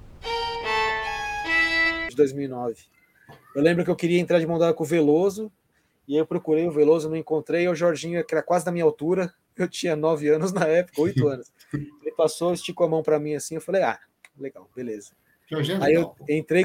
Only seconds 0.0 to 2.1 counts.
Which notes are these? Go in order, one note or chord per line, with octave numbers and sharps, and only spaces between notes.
A#4 G5
A3 A5
G#5
E4 E5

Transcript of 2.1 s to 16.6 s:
de 2009. Eu lembro que eu queria entrar de mão dada com o Veloso, e aí eu procurei o Veloso, não encontrei, o Jorginho, que era quase da minha altura, eu tinha nove anos na época, oito anos. Ele passou, esticou a mão para mim assim, eu falei, ah, legal, beleza. Jorginho, é aí eu entrei